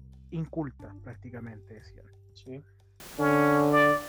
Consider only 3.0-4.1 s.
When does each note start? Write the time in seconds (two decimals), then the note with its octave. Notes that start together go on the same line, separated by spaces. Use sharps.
3.19 D3 C#4
3.72 D5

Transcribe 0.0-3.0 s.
incultas prácticamente, decían. Sí.